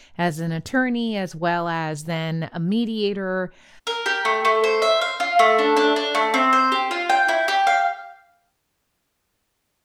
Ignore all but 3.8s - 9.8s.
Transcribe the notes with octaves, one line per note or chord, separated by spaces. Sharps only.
A#4
G4
A3
A3
C5
E5
F5
F4
A3
D4
D4
D4
A3
C4
C5
G4
F4
G5
E4
G4
F5